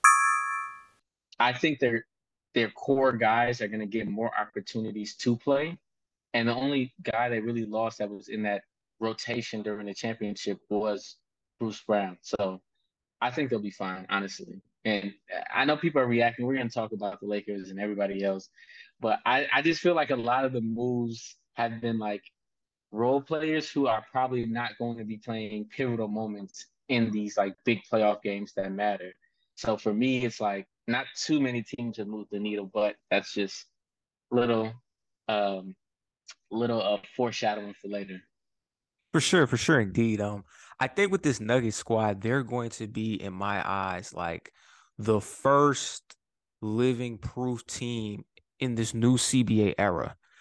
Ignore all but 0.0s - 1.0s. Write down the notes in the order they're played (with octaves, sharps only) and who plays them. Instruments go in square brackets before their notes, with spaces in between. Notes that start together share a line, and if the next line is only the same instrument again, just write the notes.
[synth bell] C#6 D#6 E6 G#6 A6 D7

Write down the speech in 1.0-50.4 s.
I think their their core guys are going to get more opportunities to play. And the only guy that really lost that was in that rotation during the championship was Bruce Brown. So I think they'll be fine, honestly. And I know people are reacting. We're going to talk about the Lakers and everybody else, but I, I just feel like a lot of the moves have been like role players who are probably not going to be playing pivotal moments in these like big playoff games that matter. So for me, it's like not too many teams have moved the needle, but that's just little, um, little uh, foreshadowing for later. For sure, for sure, indeed. Um, I think with this Nugget squad, they're going to be, in my eyes, like the first living proof team in this new CBA era